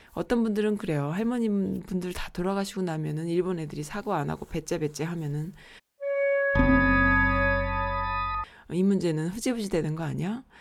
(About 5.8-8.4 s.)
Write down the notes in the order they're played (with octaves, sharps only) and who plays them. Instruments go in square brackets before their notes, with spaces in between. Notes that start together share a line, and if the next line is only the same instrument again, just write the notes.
[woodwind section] C#5
[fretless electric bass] F#1 C4 [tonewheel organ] A5 B5 D#6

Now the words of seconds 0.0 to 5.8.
어떤 분들은 그래요. 할머님 분들 다 돌아가시고 나면은 일본 애들이 사고 안 하고 배째 배째 하면은